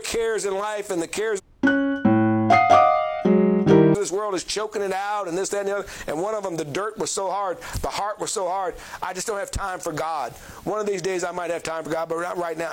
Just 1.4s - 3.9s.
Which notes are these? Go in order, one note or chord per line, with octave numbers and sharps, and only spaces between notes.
C#4 F#6
A2
F5 F#5 D#6 C7
D#5 F5 F#5 D6 D#6
F#3 G#3
D#3 G3 E4 G4 A#4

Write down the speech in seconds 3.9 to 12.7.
of this world is choking it out, and this, that, and the other. And one of them, the dirt was so hard, the heart was so hard. I just don't have time for God. One of these days, I might have time for God, but not right now.